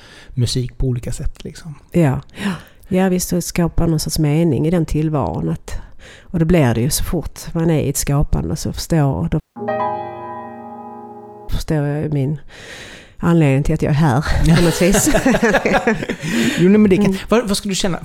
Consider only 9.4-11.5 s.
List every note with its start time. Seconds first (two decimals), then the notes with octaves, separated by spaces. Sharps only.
9.56 A#2 G#3
9.68 D#5 G5
9.79 G#5 B5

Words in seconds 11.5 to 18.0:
förstår jag min anledning till att jag är här på något vis. jo, men det kan, Mm. vad, vad skulle du känna?